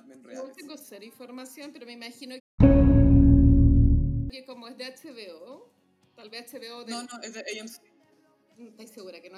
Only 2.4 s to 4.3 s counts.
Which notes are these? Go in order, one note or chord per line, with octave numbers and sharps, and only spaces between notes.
D1 A#1 B2 C#4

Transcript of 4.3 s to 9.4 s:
que como es de HBO, tal vez HBO de... No, no, es de AMC. ¿Estáis segura que no